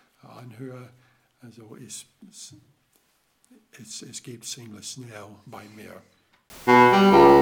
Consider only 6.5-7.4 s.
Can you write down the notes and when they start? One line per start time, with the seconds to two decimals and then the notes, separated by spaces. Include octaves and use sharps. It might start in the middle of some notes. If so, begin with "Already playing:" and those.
6.68 B2
6.92 G3
7.11 C#2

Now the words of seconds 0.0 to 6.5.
anhöre, also es, es, es geht ziemlich schnell bei mir.